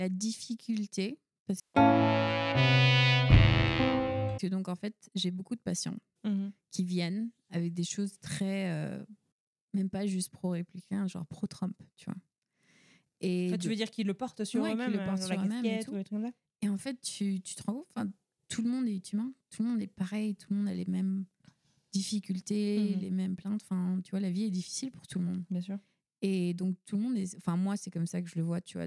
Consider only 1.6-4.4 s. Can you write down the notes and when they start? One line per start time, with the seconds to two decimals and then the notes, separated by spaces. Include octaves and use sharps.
1.76 A2 E3 C#4 F5 A5
2.55 C3 B3
3.30 E2 G#2 E4
3.79 C4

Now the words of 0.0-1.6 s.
la difficulté. Parce